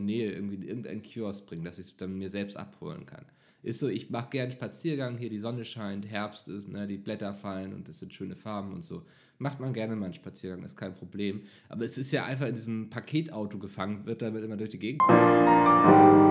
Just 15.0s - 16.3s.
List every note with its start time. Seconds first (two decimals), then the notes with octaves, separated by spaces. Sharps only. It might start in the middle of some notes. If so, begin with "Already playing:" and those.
Already playing: C6
15.09 A#2 F3 A#3 D4
15.47 A#5
15.66 D6
15.84 G#2 D#3 G3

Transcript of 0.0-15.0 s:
Nähe irgendwie in irgendeinen Kiosk bringen, dass ich es dann mir selbst abholen kann. Ist so, ich mache gerne Spaziergang, hier die Sonne scheint, Herbst ist, ne, die Blätter fallen und es sind schöne Farben und so. Macht man gerne mal einen Spaziergang, ist kein Problem. Aber es ist ja einfach in diesem Paketauto gefangen, wird damit immer durch die Gegend